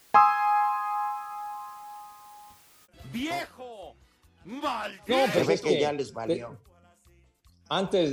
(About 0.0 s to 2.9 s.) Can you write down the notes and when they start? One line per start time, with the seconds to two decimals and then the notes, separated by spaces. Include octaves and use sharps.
0.14 G#5 C6 D#6 E6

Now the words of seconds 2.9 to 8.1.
¡Viejo! ¡Maldito! No, Se pues ve es que que ya les valió. Antes